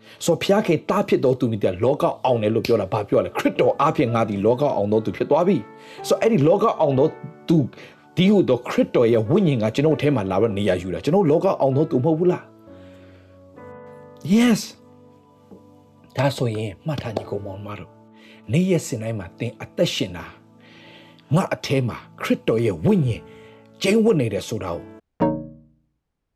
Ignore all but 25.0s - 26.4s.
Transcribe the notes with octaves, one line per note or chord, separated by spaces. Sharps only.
A#1 D3 A#3 D#4 C#5